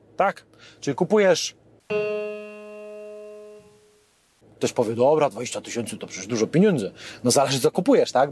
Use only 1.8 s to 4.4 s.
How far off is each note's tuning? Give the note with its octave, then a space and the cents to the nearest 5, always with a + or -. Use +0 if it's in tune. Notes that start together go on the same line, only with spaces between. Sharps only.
G#3 +20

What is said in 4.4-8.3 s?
Ktoś powie, dobra, 20 tysięcy to przecież dużo pieniędzy. No zależy co kupujesz, tak?